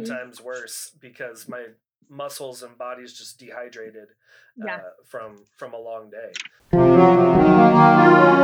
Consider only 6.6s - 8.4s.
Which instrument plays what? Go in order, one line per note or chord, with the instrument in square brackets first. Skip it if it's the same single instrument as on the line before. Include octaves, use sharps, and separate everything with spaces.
[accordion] C3 [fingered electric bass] F3
[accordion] F#3
C3
[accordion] D#3 [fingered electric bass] F#3
[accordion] A#3
D#3
F4
C#4